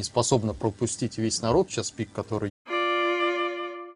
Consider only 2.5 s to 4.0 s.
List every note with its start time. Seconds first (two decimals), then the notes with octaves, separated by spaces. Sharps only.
2.67 F4 D5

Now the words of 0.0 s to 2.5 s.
способна пропустить весь народ, сейчас пик, который